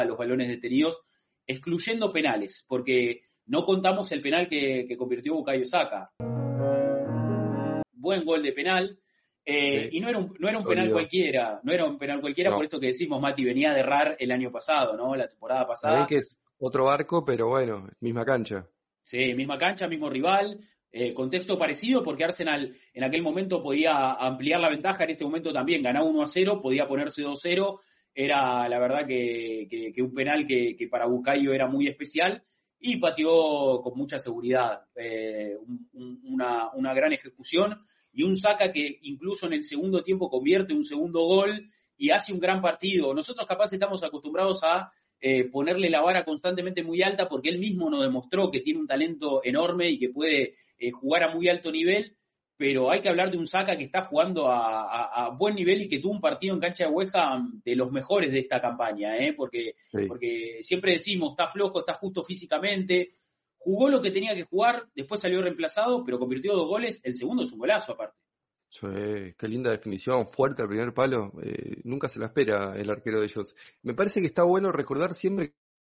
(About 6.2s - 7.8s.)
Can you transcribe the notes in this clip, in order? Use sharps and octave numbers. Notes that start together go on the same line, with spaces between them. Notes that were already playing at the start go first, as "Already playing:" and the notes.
Already playing: B2 A#3 D#5
C#4
C#3 B3
E4
A#2 D#3
G#3
D#3 C#4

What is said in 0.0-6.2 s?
los balones detenidos, excluyendo penales, porque no contamos el penal que, convirtió Bukayo Saka.